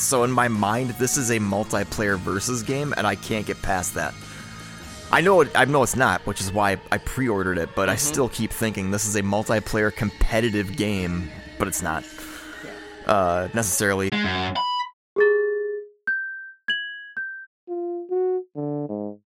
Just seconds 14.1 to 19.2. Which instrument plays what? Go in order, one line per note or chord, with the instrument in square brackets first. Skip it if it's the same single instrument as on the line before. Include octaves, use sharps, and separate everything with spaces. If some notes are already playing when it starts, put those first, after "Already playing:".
[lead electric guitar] G#3
F#2
B5
[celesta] G4 G#4 A6
G6
G#6 F#7
G6
[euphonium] F4
F#4
D3
G#2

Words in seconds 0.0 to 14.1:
So in my mind, this is a multiplayer versus game, and I can't get past that. I know it, I know it's not, which is why I pre-ordered it, but I still keep thinking this is a multiplayer competitive game, but it's not. Uh, necessarily.